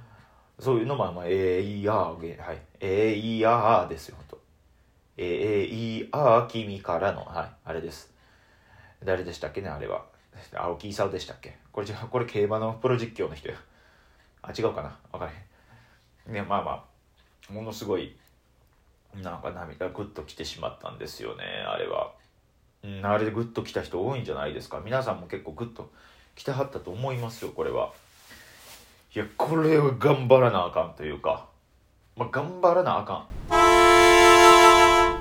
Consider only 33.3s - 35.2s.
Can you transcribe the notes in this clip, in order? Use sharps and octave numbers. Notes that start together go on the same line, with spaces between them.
E4 F4 A4